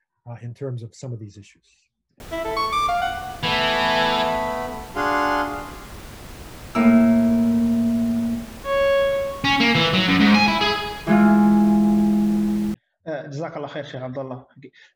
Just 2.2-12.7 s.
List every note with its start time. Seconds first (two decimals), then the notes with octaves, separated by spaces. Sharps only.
2.32 E4
2.44 A4
2.56 C#6
2.72 D6
2.89 F5
3.02 F#5
3.43 E3 A3 B3 B5
4.96 D4 F#4 G#4 F5 C6
6.75 A2 A#3 E4 E6
8.65 C#5
9.44 C#4
9.60 A#3
9.75 E3
9.93 F#3
10.08 F#2
10.20 G#2
10.34 G#5
10.48 E4
10.61 G#4
11.07 E3 G#3 F4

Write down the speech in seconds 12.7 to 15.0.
Uh.